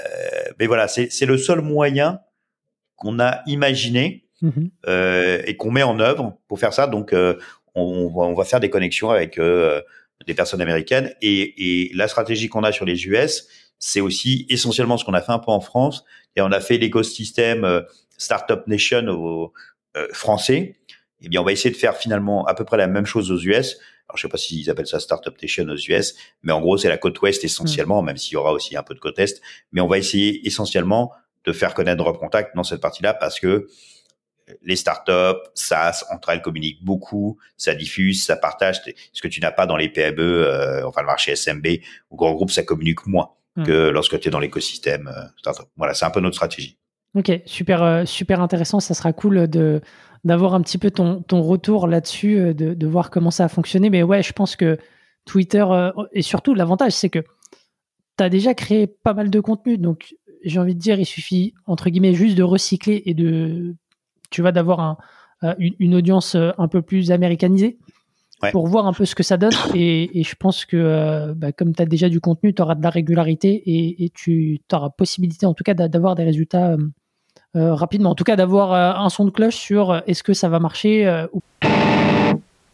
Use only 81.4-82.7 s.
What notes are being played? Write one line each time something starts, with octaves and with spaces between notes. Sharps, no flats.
D#3 G3 G#3 A#3 D4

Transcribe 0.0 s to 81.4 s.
mais voilà, c'est le seul moyen qu'on a imaginé Mhm. euh, et qu'on met en œuvre pour faire ça. Donc, euh, on, on, va faire des connexions avec euh, des personnes américaines. Et, et la stratégie qu'on a sur les US, c'est aussi essentiellement ce qu'on a fait un peu en France. Et on a fait l'écosystème euh, Startup Nation au, français. et eh bien, on va essayer de faire finalement à peu près la même chose aux US. Alors, je sais pas s'ils appellent ça Startup Nation aux US, mais en gros, c'est la côte ouest essentiellement, mhm. même s'il y aura aussi un peu de côte est. Mais on va essayer essentiellement de faire connaître Drop Contact dans cette partie-là parce que les startups, SaaS, entre elles communiquent beaucoup, ça diffuse, ça partage. Ce que tu n'as pas dans les PME, euh, enfin le marché SMB ou grand groupe, ça communique moins hmm. que lorsque tu es dans l'écosystème euh, startup. Voilà, c'est un peu notre stratégie. Ok, super, euh, super intéressant. Ça sera cool de d'avoir un petit peu ton, ton retour là-dessus, de, de voir comment ça a fonctionné. Mais ouais, je pense que Twitter, et surtout l'avantage, c'est que tu as déjà créé pas mal de contenu. Donc, j'ai envie de dire, il suffit, entre guillemets, juste de recycler et de tu vas d'avoir euh, une, audience euh, un peu plus américanisée pour voir un peu ce que ça donne. Et, je pense que euh, bah, comme tu as déjà du contenu, tu auras de la régularité et, tu auras possibilité en tout cas d'avoir des résultats rapidement. En tout cas, d'avoir un son de cloche sur est-ce que ça va marcher ou